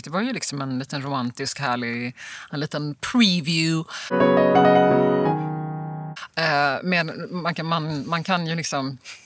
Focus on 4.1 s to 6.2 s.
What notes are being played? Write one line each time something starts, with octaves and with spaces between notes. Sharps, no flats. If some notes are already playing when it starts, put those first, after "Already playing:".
Already playing: C#3 F#3 B3 B4 C#5
C#3 F#3 B3 C#5
D#5
C#3 F#3 B3 F#5
D#5
F#5
C#3 F#3 B3
D#3 G#5